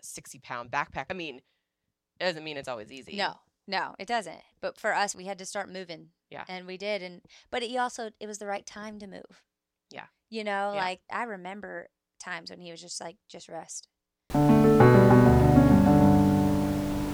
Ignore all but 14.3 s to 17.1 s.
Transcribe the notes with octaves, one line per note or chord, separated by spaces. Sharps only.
D3
A3
A4
B2
G3
B2
D2
D3
C#4
G2
D3
G2